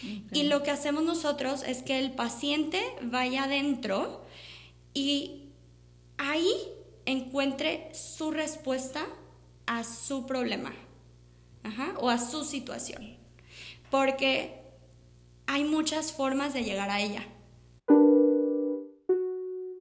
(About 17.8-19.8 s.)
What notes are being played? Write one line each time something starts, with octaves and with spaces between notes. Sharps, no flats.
D4 G4 A#4 B4
F#4